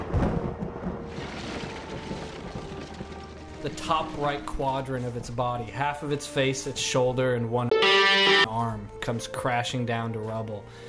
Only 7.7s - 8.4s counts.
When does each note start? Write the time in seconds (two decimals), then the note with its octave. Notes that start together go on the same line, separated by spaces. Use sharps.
7.71 A4
7.83 G3 G4
8.26 E3 G4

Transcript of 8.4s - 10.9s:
arm comes crashing down to rubble.